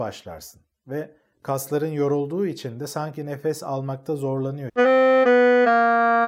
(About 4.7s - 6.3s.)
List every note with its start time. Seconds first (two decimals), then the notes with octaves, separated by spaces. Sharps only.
4.77 B3
4.85 C4
5.25 B3
5.66 A#3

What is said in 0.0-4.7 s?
başlarsın ve kasların yorulduğu için de sanki nefes almakta zorlanıyor